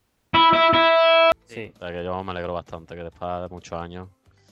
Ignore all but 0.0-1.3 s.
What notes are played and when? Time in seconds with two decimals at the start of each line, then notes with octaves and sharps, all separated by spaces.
0.34 E4
0.53 E4
0.74 E4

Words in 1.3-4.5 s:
Sí. O sea que yo me alegro bastante que después de muchos años